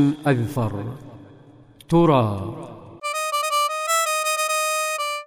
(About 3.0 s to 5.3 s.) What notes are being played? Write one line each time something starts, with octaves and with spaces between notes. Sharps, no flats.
D5
D#5
D5
D#5
D5
D#5
E5
D#5
D#5
D#5
D#5
D5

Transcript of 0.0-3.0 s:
أذفر. ترى